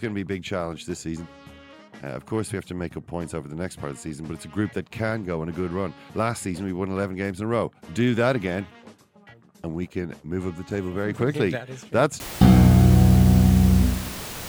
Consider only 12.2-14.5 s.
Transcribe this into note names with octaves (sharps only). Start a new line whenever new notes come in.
B1 F2 B2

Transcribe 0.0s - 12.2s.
going to be a big challenge this season. Uh, of course, we have to make up points over the next part of the season, but it's a group that can go on a good run. Last season, we won 11 games in a row. Do that again, and we can move up the table very quickly. That is true. That's